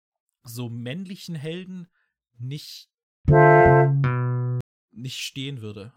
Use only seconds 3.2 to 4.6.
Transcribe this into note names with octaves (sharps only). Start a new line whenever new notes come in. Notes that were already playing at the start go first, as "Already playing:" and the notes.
D3 F4 A4 C5 E5
C#3
B2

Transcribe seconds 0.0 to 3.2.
so männlichen Helden nicht,